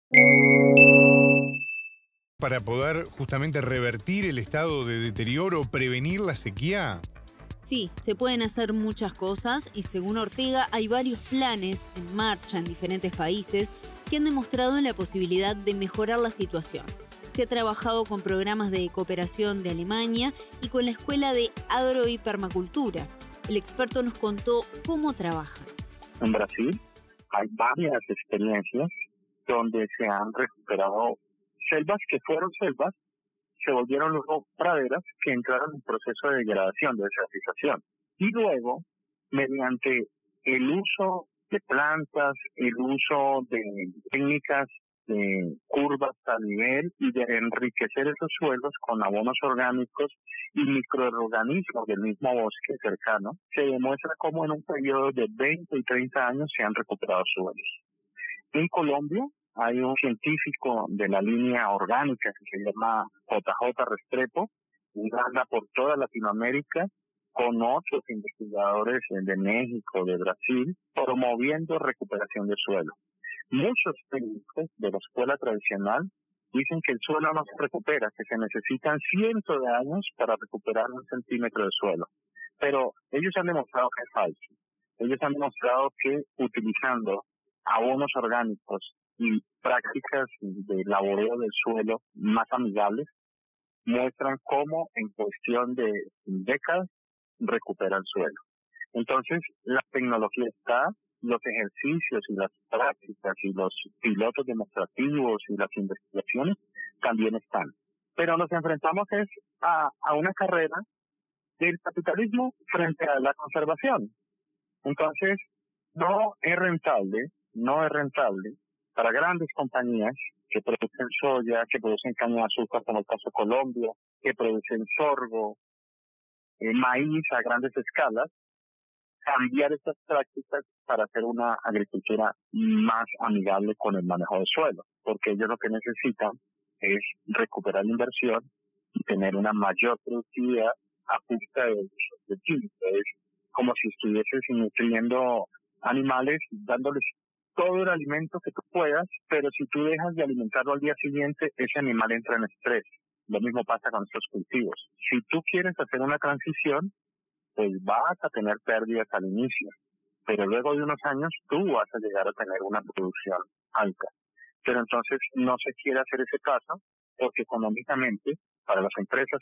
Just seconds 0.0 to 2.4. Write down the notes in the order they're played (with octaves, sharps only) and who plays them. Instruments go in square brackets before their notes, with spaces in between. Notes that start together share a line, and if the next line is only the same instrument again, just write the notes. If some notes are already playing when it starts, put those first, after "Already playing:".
[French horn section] C#3 B3 [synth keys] C7 C#7
[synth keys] E7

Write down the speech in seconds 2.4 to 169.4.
para poder justamente revertir el estado de deterioro, prevenir la sequía? Sí, se pueden hacer muchas cosas y según Ortega hay varios planes en marcha en diferentes países que han demostrado la posibilidad de mejorar la situación. Se ha trabajado con programas de cooperación de Alemania y con la Escuela de Agro y Permacultura. El experto nos contó cómo trabajan. En Brasil hay varias experiencias donde se han recuperado selvas que fueron selvas, se volvieron luego praderas que entraron en proceso de degradación, de desertización. Y luego, mediante el uso de plantas, el uso de técnicas de curvas a nivel y de enriquecer esos suelos con abonos orgánicos y microorganismos del mismo bosque cercano, se demuestra cómo en un periodo de 20 y 30 años se han recuperado suelos. En Colombia hay un científico de la línea orgánica que se llama JJ Restrepo, y anda por toda Latinoamérica con otros investigadores de México, de Brasil, promoviendo recuperación de suelo. Muchos técnicos de la escuela tradicional dicen que el suelo no se recupera, que se necesitan cientos de años para recuperar un centímetro de suelo. Pero ellos han demostrado que es falso. Ellos han demostrado que utilizando abonos orgánicos y prácticas de laboreo del suelo más amigables muestran cómo en cuestión de décadas recupera el suelo. Entonces, la tecnología está, los ejercicios y las prácticas y los pilotos demostrativos y las investigaciones también están. Pero nos enfrentamos es a, una carrera del capitalismo frente a la conservación. Entonces, no es rentable, no es rentable para grandes compañías que producen soya, que producen caña de azúcar, como el caso de Colombia, que producen sorgo, eh, maíz a grandes escalas, cambiar estas prácticas para hacer una agricultura más amigable con el manejo del suelo, porque ellos lo que necesitan es recuperar la inversión y tener una mayor productividad a costa de, de Es como si estuvieses nutriendo animales, dándoles todo el alimento que tú puedas, pero si tú dejas de alimentarlo al día siguiente, ese animal entra en estrés. Lo mismo pasa con estos cultivos. Si tú quieres hacer una transición, pues vas a tener pérdidas al inicio, pero luego de unos años tú vas a llegar a tener una producción alta. Pero entonces no se quiere hacer ese paso porque económicamente para las empresas